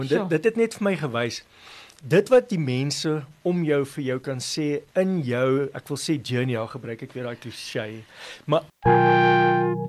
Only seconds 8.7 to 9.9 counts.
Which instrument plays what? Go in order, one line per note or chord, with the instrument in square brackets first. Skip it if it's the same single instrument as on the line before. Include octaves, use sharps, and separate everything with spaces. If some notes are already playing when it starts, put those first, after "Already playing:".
[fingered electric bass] B2 D#3 F#3 [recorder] F4 [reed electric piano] A#4 G#5 [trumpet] G5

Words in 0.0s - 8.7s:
en dit dit het net vir my gewys dit wat die mense om jou vir jou kan sê in jou, ek wil sê journey, ja, gebruik ek weer daai klise, maar